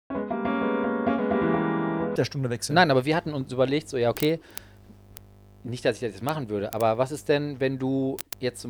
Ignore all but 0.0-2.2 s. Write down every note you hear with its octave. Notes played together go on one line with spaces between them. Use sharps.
C#4
G#3 B3
G3 A#3
A#3 C#4
G#3 B3
A#3 C#4
A#3 C#4
G#3 B3
G3 A#3
E3 G#3
G3 A#3
G#3 B3